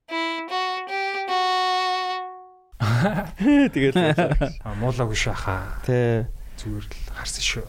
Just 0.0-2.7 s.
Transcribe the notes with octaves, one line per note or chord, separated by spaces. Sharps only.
E4
F#4
G4
F#4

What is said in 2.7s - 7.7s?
Тэгэл а муулаагүй шахаа. Тэ зүгээр л харсан шүү.